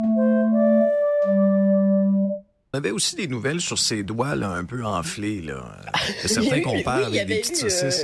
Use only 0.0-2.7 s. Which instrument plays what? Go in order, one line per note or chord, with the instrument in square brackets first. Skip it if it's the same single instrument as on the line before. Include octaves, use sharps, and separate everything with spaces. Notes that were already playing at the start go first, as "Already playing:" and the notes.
Already playing: [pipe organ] A3
[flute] C5
D5
[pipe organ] G3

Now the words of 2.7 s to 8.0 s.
avait aussi des nouvelles sur ses doigts là, un peu enflés là Certains comparent avec des petites saucisses.